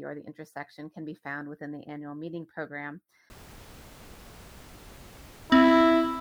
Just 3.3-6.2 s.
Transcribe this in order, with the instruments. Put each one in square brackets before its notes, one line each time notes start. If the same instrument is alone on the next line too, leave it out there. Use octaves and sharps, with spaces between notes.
[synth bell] C4 [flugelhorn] E4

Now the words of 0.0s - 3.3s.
or the intersection, can be found within the annual meeting program.